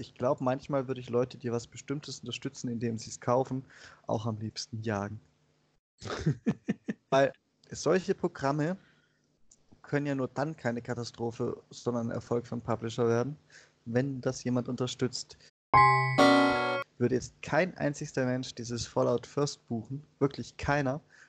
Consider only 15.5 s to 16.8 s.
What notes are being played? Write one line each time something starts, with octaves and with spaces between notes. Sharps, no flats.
C3 G#5 C6 B6 C#7
B2 C#4 D4 A#4 C#6 F6 B6
C#5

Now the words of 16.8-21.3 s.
Würde jetzt kein einzigster Mensch dieses Fallout First buchen, wirklich keiner,